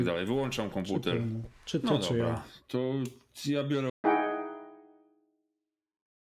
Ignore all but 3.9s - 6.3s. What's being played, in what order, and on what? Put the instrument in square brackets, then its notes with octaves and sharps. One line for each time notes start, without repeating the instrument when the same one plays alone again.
[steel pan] D#4 E4 G#4 D#5 F#5 G5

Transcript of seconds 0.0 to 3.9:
dalej. Wyłączam komputer. Czy to, no czy dobra. Ja? To ja biorę